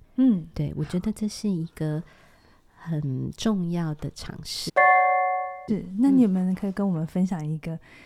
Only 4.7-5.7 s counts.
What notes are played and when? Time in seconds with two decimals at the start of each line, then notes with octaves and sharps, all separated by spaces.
4.76 C#5 D5 F#5 C#6 A6 C7